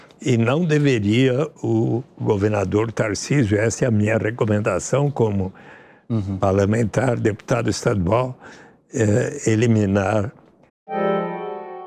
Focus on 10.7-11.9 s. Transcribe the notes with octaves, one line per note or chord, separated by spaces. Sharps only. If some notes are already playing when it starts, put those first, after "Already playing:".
F3 G3 G#3 A4 D#5 G5
F#4